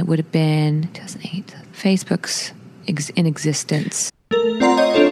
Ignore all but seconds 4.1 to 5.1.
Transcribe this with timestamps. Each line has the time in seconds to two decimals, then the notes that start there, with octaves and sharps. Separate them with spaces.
4.31 A3 A#4
4.60 C4 F4 D5 F#5 A#5 C6
4.77 C#5 D#5 G6
4.93 C4 D4 F4 A4 C#5